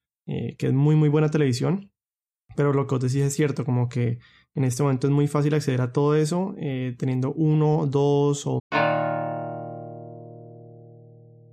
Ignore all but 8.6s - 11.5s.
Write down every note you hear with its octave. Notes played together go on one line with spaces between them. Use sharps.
A#2 D#3 F4 F#4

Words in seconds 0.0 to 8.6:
eh, que es muy muy buena televisión. Pero lo que os decís es cierto, como que en este momento es muy fácil acceder a todo eso, eh, teniendo uno, dos o